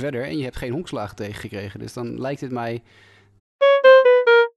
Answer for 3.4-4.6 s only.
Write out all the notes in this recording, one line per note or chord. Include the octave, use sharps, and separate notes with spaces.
C#5
C5
B4
A#4